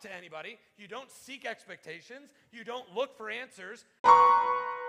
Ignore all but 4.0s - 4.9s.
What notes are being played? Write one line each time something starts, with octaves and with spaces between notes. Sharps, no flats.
B4 A#5 C6 C#6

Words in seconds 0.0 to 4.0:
to anybody. You don't seek expectations. You don't look for answers.